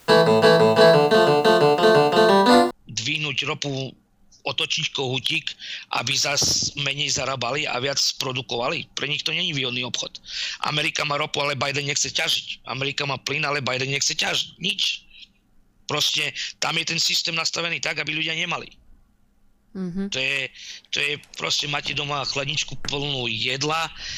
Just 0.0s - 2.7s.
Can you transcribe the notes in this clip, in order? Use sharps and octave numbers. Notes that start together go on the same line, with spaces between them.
E3 A3 E4
A2
E3 A3 E4
A2
E3 A3 E4
D3
F3 A3
D3
F3 A3
D3
F3
A3
D3
F3 A3
G3
B3 D4 F4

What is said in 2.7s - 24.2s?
dvihnúť ropu otočiť kohutík, aby zas menej zarábali a viac produkovali. Pre nich to není výhodný obchod. Amerika má ropu, ale Biden nechce ťažiť. Amerika má plyn, ale Biden nechce ťažiť. Nič. Proste tam je ten systém nastavený tak, aby ľudia nemali. Mm-hmm. To, je, to je proste, máte doma chladničku plnú jedla,